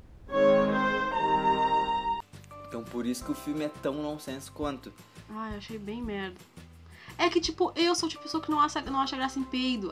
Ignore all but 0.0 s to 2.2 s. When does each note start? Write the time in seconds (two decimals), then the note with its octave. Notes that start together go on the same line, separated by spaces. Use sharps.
0.30 D#3 G#3 C4 C#5
0.73 C5
1.15 D#3 G3 C4 A#5